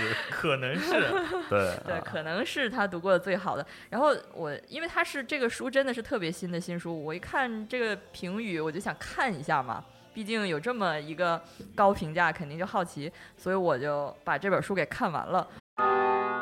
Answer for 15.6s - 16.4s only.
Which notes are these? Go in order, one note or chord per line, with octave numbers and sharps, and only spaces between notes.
B2 G#3 G4 A5 D#6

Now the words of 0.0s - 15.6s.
可能是对对，啊可能是他读过的最好的。然后我因为他是这个书真的是特别新的新书，我一看这个评语，我就想看一下嘛。毕竟有这么一个高评价，肯定就好奇，所以我就把这本书给看完了。